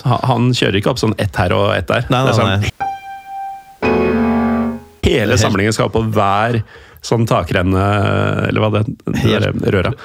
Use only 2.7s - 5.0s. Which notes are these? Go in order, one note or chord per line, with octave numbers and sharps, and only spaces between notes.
G5
E2 B2 F3 A3 F#4 D#7
C3 A#3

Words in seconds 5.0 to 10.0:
Hele samlingen skal på hver sånn takrenne, eller hva det, det der røra.